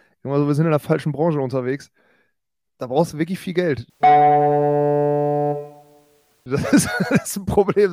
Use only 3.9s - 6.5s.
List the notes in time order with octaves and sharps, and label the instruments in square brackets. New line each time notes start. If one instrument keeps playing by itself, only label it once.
[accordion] D3 [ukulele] F#5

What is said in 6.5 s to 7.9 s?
Das ist, das ist ein Problem.